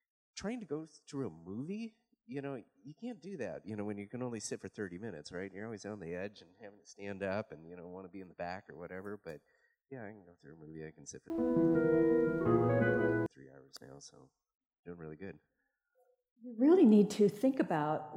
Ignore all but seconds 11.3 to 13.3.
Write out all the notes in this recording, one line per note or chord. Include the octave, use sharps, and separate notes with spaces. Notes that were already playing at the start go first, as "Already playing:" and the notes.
Already playing: E4
B3
E3
E3 A#4
E4
B3
E3
F#4
A#2 G#4
G#4
B3
C#5
G#3 B4
E4 B4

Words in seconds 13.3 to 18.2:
three hours now, so doing really good. You really need to think about